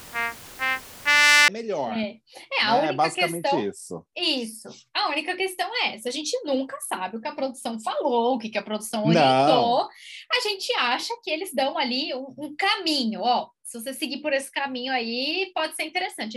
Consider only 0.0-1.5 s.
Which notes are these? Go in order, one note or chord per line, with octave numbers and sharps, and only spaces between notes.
A#3
C4
D4